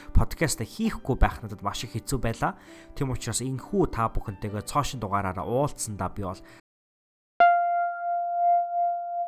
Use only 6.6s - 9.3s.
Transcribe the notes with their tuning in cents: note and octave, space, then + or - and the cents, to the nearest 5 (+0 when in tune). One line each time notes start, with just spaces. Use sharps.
F5 -5